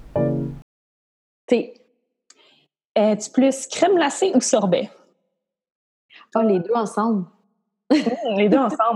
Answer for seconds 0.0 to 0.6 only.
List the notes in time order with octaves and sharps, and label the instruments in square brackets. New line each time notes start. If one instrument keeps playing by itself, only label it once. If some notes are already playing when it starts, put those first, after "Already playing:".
[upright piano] C#3 E3 A#3 D5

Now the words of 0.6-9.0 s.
Thé. Es-tu plus crème glacée ou sorbet? Oh, les deux ensemble. Mmh, les deux ensemble.